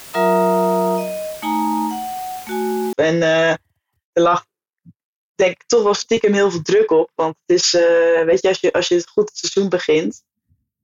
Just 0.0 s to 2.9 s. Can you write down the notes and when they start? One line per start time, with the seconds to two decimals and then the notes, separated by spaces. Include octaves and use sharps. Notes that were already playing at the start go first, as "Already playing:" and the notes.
0.14 F#3 F4 A#4 E5 A#5 D#6
0.98 D#5
1.42 A3 D#4 G#5 A#5
1.91 F#5
2.47 A3 F#4 G#5